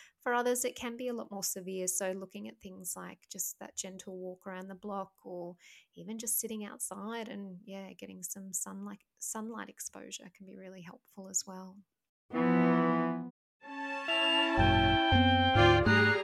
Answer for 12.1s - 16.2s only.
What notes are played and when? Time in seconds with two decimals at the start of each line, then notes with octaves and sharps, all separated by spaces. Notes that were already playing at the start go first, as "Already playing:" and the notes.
12.34 E3 F3 B3
13.66 C#4 A5
14.08 E4 F7
14.57 G#1 F#2 A#2 G5
15.12 F#2 B3 C4
15.55 D2 G#2 F4 D5
15.86 G#2 G3 A3 G#4 A#5 F#6 C7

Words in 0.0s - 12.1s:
for others, it can be a lot more severe. So, looking at things like just that gentle walk around the block, or even just sitting outside and yeah, getting some sunlight sunlight exposure can be really helpful as well.